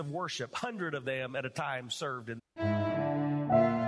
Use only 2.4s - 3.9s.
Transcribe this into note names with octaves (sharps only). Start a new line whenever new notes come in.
G#2 E4
D3
A#2 F4 E5 F#5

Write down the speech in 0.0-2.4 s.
of worship. Hundred of them at a time served in